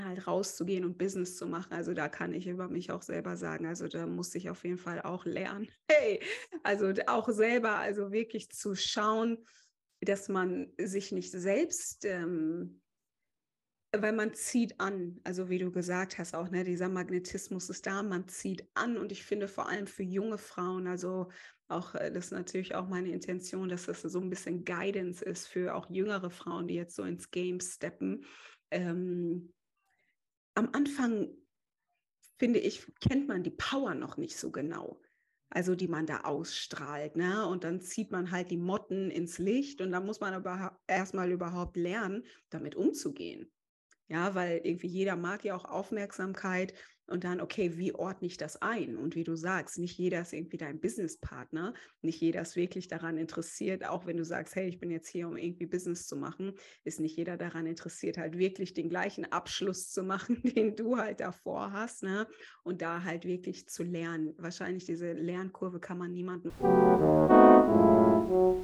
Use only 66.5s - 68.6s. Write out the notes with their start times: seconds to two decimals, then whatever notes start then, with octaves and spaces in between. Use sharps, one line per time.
66.62 C#3 F#3 A3 B3 F#4 G4
66.97 D#2
67.28 A3 B3 C4 D#4 F4 F#4
67.68 F#2 A2 G#3 E4 F4
68.27 F#3